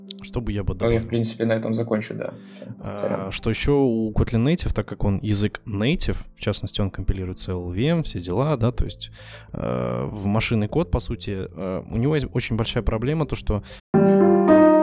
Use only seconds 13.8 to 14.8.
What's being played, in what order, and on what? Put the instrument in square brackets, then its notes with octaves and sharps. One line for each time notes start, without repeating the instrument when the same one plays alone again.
[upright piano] G3
F4
D#4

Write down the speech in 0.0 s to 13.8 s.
Что бы я бы добавил? Я, в принципе, на этом закончу, да. А, что еще у Kotlin Native, так как он язык native, в частности, он компилирует LLVM, все дела, да, то есть э, в машинный код, по сути, э, у него есть очень большая проблема, то, что